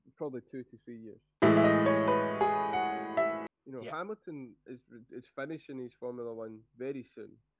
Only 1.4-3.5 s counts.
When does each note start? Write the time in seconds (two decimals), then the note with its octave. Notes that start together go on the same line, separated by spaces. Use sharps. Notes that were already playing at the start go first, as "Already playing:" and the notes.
1.42 A2 E3 G#3 E5
1.57 E5
1.64 D#5
1.86 C#5
2.08 B4
2.41 G#4
2.73 F#5
3.17 E5